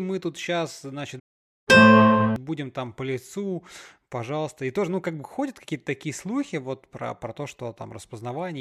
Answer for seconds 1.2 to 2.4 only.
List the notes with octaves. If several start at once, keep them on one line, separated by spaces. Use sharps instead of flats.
A2 A3 C5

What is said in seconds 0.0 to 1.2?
мы тут сейчас, значит,